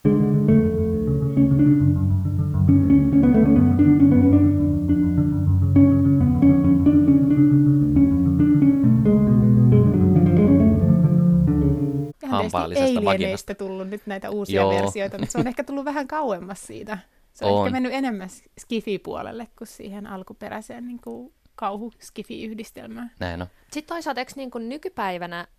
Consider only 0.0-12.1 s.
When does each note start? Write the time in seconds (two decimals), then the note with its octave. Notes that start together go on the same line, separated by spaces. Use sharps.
0.05 D3 G#3
0.20 D3
0.34 D3
0.48 F2 A3
0.63 F2
0.78 F2
0.93 D2
1.07 C#3
1.22 C#3
1.37 D2 C#4
1.51 C#3
1.59 D4
1.66 C#3
1.81 F#2
1.96 F#2
2.10 F#2
2.25 D3
2.39 D3
2.54 F#2
2.68 D3 C#4
2.83 D2
2.90 C#4
2.98 D2
3.12 D2 C#4
3.23 D2 B3
3.34 A3
3.42 D3 C#4
3.56 F#2 B3
3.72 D3
3.79 D4
3.86 D3
4.00 F#2 C#4
4.11 F#2 B3
4.23 C#4
4.30 F#2 D4
4.44 D3
4.59 F2
4.73 F2
4.88 F2 D4
5.03 F2
5.18 D3
5.32 F#2
5.47 F#2
5.62 C#3
5.75 F#2 C#4
5.91 C#3
6.05 C#3
6.20 F2 B3
6.35 F2
6.42 C#4
6.49 D3
6.64 F2 C#4
6.79 F2
6.86 D4
6.93 D3
7.07 C#3 C#4
7.23 C#3
7.30 D4
7.37 C#3
7.51 C#3
7.66 C#3
7.81 D2
7.95 F2 C#4
8.11 F2
8.26 D3
8.39 D3 D4
8.54 D3
8.62 C#4
8.69 D3
8.83 B2 A3
8.98 C#2
9.05 G#3
9.12 C#2
9.27 B2
9.42 B2
9.57 B2
9.72 F#2 G#3
9.86 D3
9.94 F#3
10.00 F#2
10.15 D3 F3
10.26 F#2 F3
10.38 G#3
10.44 F#2 C#4
10.60 D2 A3
10.74 D3
10.81 F3
10.88 D3
11.03 D3 F3
11.18 D3
11.33 D2
11.47 D2 D3
11.62 C#3
11.77 C#3